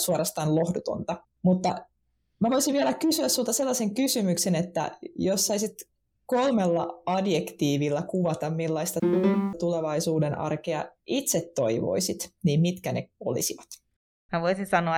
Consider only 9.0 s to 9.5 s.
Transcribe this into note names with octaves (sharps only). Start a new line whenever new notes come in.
F3
F#3
G3
G3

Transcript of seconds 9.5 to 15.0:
tulevaisuuden arkea itse toivoisit, niin mitkä ne olisivat? Mä voisin sanoa,